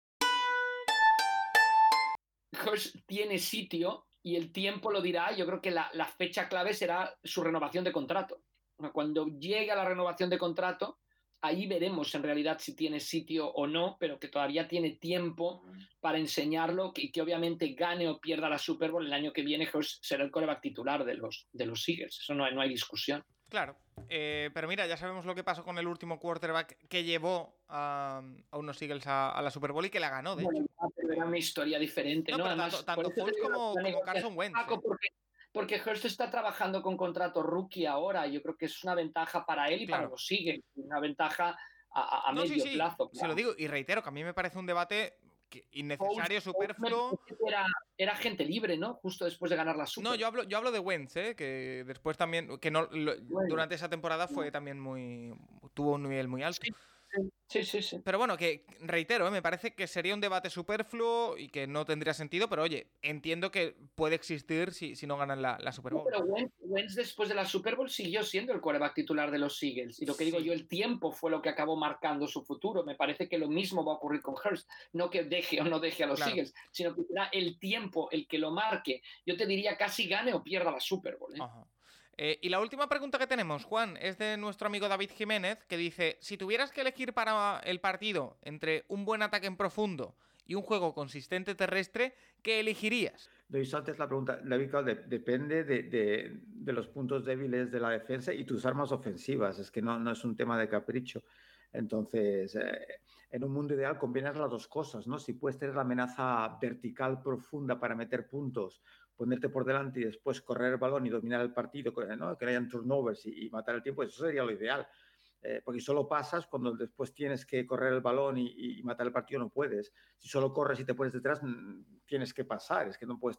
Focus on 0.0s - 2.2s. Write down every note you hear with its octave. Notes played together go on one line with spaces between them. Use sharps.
B4
A5
G5
A5
C6